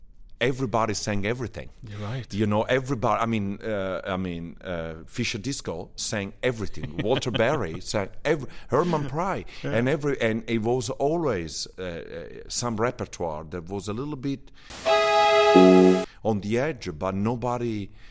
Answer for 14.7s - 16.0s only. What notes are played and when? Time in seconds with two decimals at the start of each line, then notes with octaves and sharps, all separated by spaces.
14.86 G#4 E5
15.55 F#2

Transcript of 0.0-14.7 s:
everybody sang everything. You're right. you know everybody i mean uh, i mean uh, Fischer-Dieskau sang everything. Walter berry sang every, Hermann Prey, and every and it was always uh, uh, some repertoire that was a little bit